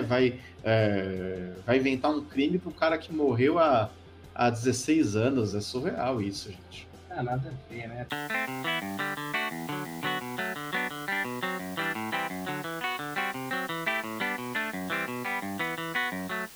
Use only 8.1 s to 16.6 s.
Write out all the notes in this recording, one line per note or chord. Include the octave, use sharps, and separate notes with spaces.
D3
A3 C4
C3
E3 B3 E4
G2
D3 G3
D3
A3 D4 F#4
E2
D3 F#3
E2
D3 F#3 B3 F#4
B2
F#3 A3
D3
F#3 B3 D4
D3
G3 D4
B2
F#3 C4
F#2
E3 G3 D4
A2
E3 G3 C4
F#2
D3 F#3
E3
B3 F#4
D3
G3 C4 F#4
C3
F#3 C4
E3
A3 E4 G4
A2
G3 B3 D4
B2
A3 D4
F#2
E3 G3 C4
B2
G3 B3
G2
E3 B3
E3
B3 F#4
F#2
F#3 A3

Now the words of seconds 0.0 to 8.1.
Vai, é, vai inventar um crime para um cara que morreu há, há 16 anos. É surreal isso, gente. Ah, nada a ver, né?